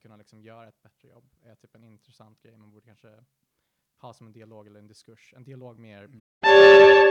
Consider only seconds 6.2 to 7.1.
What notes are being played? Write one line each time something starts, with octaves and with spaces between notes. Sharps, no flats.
G4 C#5 D5 A5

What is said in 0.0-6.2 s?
kunna liksom göra ett bättre jobb är typ en intressant grej man borde kanske ha som en dialog eller en diskurs, en dialog mer Mm.